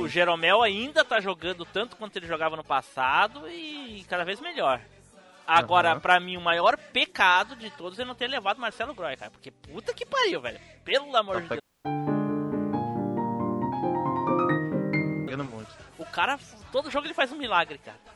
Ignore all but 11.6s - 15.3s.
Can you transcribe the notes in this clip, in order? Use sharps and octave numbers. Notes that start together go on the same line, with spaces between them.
D3 G5
G#3 D4
D3
G#3 D4
A#2 G#5
G3 D4
A#2 A#5
G3 D4 C6
C3 A#5
G#5
F3 C4 D#4 G5
A#5
C3 C6
A#5
F3 C4 D#4 D6
D#6
D#3 A#6
G3 C4
D#3 C7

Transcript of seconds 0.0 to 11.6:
o Jeromel ainda tá jogando tanto quanto ele jogava no passado e cada vez melhor. Agora, Aham. pra mim, o maior pecado de todos é não ter levado Marcelo Groy, cara. Porque puta que pariu, velho. Pelo amor Tá de Deus.